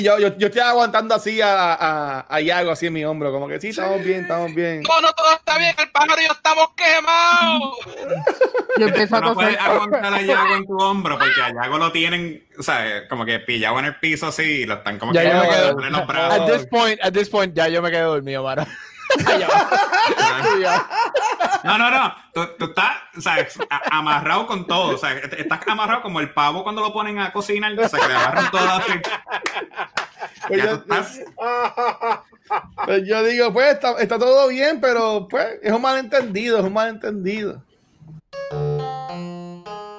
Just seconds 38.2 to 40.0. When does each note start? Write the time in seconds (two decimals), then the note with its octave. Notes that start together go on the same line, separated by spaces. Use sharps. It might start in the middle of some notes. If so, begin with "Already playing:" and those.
38.33 C#5
38.51 D2
38.79 C4
39.09 F3
39.66 G#3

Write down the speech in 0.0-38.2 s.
yo, yo, yo estoy aguantando así a, a, a Yago así en mi hombro, como que sí, estamos bien, estamos bien. No, no, todo está bien, el pájaro y yo estamos quemados. Yo empiezo a no puedes toser. aguantar a Yago en tu hombro porque a Yago lo tienen, o sea, como que pillado en el piso así y lo están como Ya que yo me quedo. dándole los brazos. At this point, at this point, ya yo me quedé dormido, mano. No, no, no. Tú, tú estás o sea, amarrado con todo. O sea, est- estás amarrado como el pavo cuando lo ponen a cocinar. O sea, que le agarran todo así. Pues Ya yo, tú estás. pues yo digo, pues está, está todo bien, pero pues es un malentendido, es un malentendido.